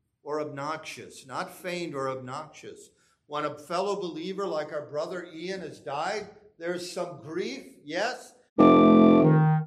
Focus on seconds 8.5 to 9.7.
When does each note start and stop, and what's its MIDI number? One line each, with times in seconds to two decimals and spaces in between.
8.58 9.44 29
8.58 9.18 57
8.58 9.18 86
9.22 9.56 51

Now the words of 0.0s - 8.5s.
or obnoxious, not feigned or obnoxious. When a fellow believer like our brother Ian has died, there's some grief, yes.